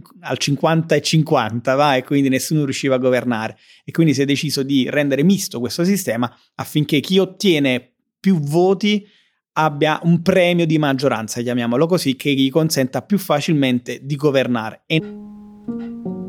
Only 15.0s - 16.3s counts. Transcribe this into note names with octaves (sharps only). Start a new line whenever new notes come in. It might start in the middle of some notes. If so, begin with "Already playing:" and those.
Already playing: G#3
A#3
F#3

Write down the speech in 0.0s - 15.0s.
al 50 e 50, va, e quindi nessuno riusciva a governare. E quindi si è deciso di rendere misto questo sistema affinché chi ottiene più voti abbia un premio di maggioranza, chiamiamolo così, che gli consenta più facilmente di governare e